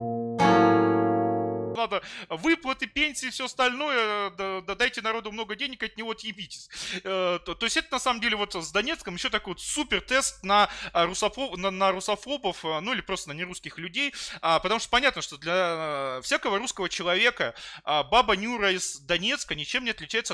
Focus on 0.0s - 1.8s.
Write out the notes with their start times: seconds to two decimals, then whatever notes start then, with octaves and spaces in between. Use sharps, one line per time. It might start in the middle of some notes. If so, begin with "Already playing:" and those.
Already playing: A#2 A#3
0.39 A2 F#3 A#3 C#4